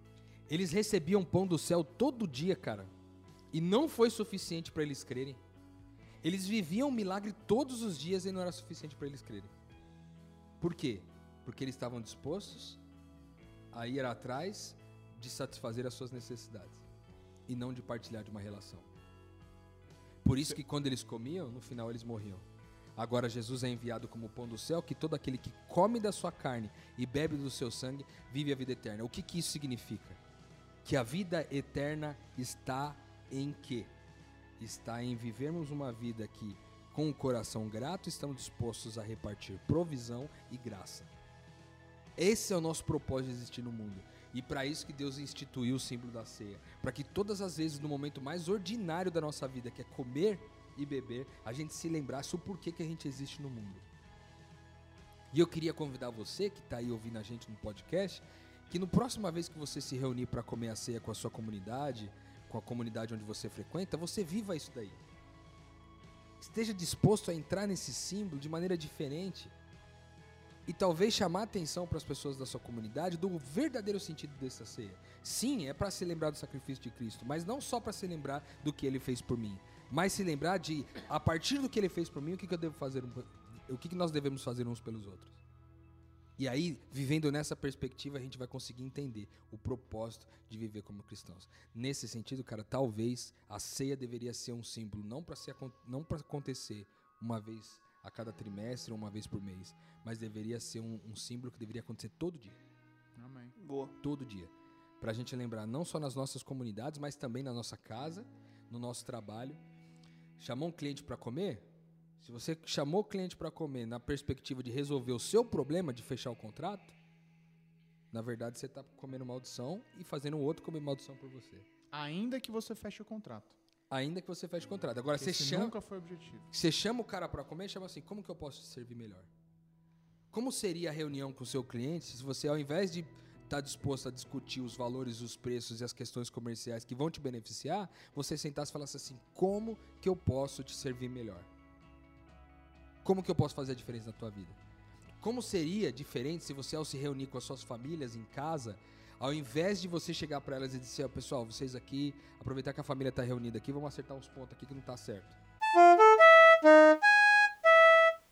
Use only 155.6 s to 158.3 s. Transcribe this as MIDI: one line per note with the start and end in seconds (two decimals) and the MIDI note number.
155.62 155.75 81
155.75 155.92 65
155.99 156.13 69
156.19 156.53 76
156.64 156.91 63
157.03 157.45 80
157.65 158.08 76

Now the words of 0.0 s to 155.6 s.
eles recebiam pão do céu todo dia, cara, e não foi suficiente para eles crerem? Eles viviam um milagre todos os dias e não era suficiente para eles crerem. Por quê? Porque eles estavam dispostos a ir atrás de satisfazer as suas necessidades e não de partilhar de uma relação. Por isso que quando eles comiam, no final eles morriam. Agora Jesus é enviado como pão do céu, que todo aquele que come da sua carne e bebe do seu sangue vive a vida eterna. O que, que isso significa? Que a vida eterna está em quê? Está em vivermos uma vida que, com o coração grato, estamos dispostos a repartir provisão e graça. Esse é o nosso propósito de existir no mundo. E para isso que Deus instituiu o símbolo da ceia. Para que todas as vezes, no momento mais ordinário da nossa vida, que é comer e beber, a gente se lembrasse o porquê que a gente existe no mundo. E eu queria convidar você que está aí ouvindo a gente no podcast que no próxima vez que você se reunir para comer a ceia com a sua comunidade, com a comunidade onde você frequenta, você viva isso daí. Esteja disposto a entrar nesse símbolo de maneira diferente e talvez chamar atenção para as pessoas da sua comunidade do verdadeiro sentido dessa ceia. Sim, é para se lembrar do sacrifício de Cristo, mas não só para se lembrar do que ele fez por mim, mas se lembrar de a partir do que ele fez por mim, o que, que eu devo fazer, o que, que nós devemos fazer uns pelos outros. E aí, vivendo nessa perspectiva, a gente vai conseguir entender o propósito de viver como cristãos. Nesse sentido, cara, talvez a ceia deveria ser um símbolo não para não para acontecer uma vez a cada trimestre ou uma vez por mês, mas deveria ser um, um símbolo que deveria acontecer todo dia. Amém. Boa. Todo dia. Para a gente lembrar não só nas nossas comunidades, mas também na nossa casa, no nosso trabalho. Chamou um cliente para comer? Se você chamou o cliente para comer na perspectiva de resolver o seu problema de fechar o contrato, na verdade você está comendo maldição e fazendo o outro comer maldição por você. Ainda que você feche o contrato. Ainda que você feche o contrato. Agora você Esse chama, nunca foi o objetivo. você chama o cara para comer e chama assim: como que eu posso te servir melhor? Como seria a reunião com o seu cliente se você, ao invés de estar disposto a discutir os valores, os preços e as questões comerciais que vão te beneficiar, você sentasse e falasse assim: como que eu posso te servir melhor? Como que eu posso fazer a diferença na tua vida? Como seria diferente se você, ao se reunir com as suas famílias em casa, ao invés de você chegar para elas e dizer, ó, pessoal, vocês aqui, aproveitar que a família está reunida aqui, vamos acertar uns pontos aqui que não tá certo.